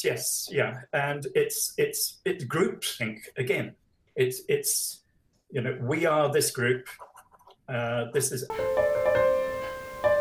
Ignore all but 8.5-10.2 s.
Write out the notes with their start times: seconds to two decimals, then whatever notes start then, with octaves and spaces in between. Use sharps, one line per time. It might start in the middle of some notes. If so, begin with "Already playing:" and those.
Already playing: A4
8.59 C5
8.77 D5
8.95 C5
9.06 D5
9.15 C5
10.04 D5